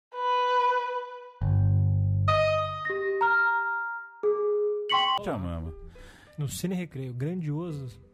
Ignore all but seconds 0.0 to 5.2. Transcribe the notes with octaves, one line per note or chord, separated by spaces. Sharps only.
B4
G1
D#5
G4 A#6
A#5 F6
G#4
G5 C6 C#6 B6 C#7 F#7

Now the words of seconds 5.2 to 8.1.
Pachamama. No Cine Recreio, grandioso.